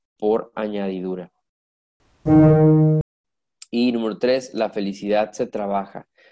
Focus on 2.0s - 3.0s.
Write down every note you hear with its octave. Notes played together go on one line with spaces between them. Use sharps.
D#3